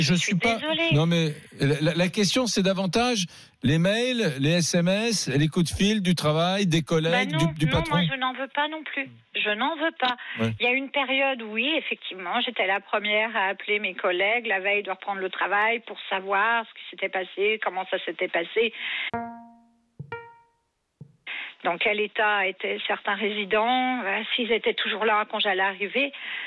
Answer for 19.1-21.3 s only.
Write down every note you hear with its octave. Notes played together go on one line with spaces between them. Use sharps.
A#3
A#4